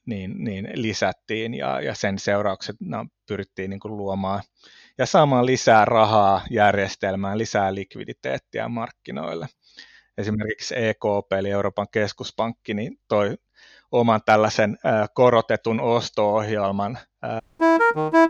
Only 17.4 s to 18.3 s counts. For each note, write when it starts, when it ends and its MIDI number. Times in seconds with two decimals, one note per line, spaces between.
17.61 17.76 64
17.80 17.90 70
17.95 18.08 51
18.13 18.24 64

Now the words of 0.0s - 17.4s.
niin, niin lisättiin ja, ja sen seuraukset pyrittiin niin kuin luomaan ja saamaan lisää rahaa järjestelmään, lisää likviditeettiä markkinoille. Esimerkiksi EKP eli Euroopan keskuspankki niin toi oman tällaisen korotetun osto-ohjelman